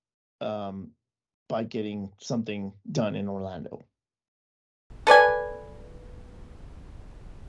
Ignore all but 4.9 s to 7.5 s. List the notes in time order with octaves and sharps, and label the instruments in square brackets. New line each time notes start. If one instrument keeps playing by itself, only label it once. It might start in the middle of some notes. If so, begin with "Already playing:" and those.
[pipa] A4 B4 D5 G#5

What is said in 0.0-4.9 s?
um by getting something done in orlando